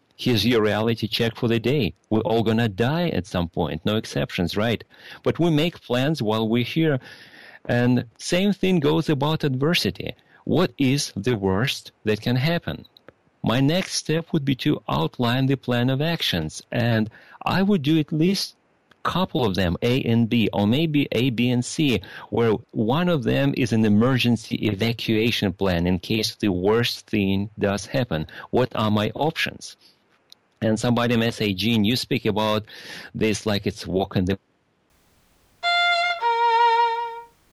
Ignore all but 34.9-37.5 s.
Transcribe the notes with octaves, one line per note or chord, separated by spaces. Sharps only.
F5
A#4